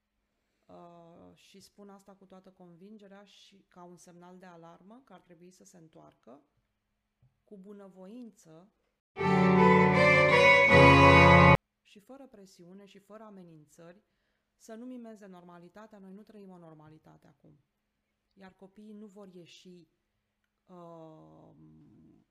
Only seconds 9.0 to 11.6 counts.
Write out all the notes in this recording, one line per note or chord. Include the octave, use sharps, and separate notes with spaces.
F#2 D3 F#3 G4 A4
A4 B4
C5 D5
B4 C#5
F2 C#3 F3 B4 C#5